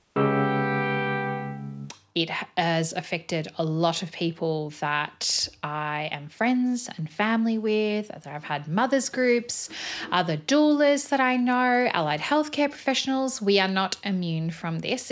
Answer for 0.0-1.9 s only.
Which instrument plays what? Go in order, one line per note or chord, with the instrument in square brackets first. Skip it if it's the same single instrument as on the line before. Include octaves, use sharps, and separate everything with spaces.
[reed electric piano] C#3 G#3 E6 [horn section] B3 G4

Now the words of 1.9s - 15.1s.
it has affected a lot of people that I am friends and family with, I've had mothers groups, other doulas that I know, allied healthcare professionals. We are not immune from this.